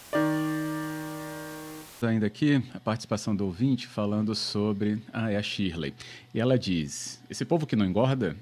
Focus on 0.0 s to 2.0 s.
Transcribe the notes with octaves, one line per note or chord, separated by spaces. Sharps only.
D#3 D5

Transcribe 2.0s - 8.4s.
ainda aqui a participação do ouvinte falando sobre ah, é a Shirley. E ela diz: esse povo que não engorda,